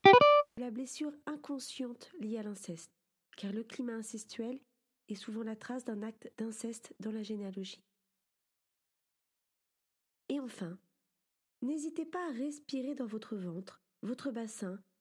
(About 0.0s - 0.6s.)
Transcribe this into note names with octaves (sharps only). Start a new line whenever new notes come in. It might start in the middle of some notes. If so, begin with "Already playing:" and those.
G4
B4
D5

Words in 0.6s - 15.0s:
la blessure inconsciente liée à l'inceste, car le climat incestuel est souvent la trace d'un acte d'inceste dans la généalogie. Et enfin, n'hésitez pas à respirer dans votre ventre, votre bassin,